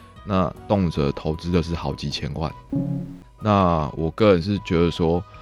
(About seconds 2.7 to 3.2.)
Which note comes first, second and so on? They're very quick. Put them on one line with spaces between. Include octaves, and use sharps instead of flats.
C#4 C#3 F3